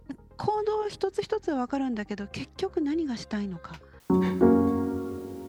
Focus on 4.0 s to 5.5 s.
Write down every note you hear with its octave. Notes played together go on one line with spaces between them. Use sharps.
F#3
A#3 C#4 F#4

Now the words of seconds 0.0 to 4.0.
行動一つ一つは分かるんだけど結局何がしたいのか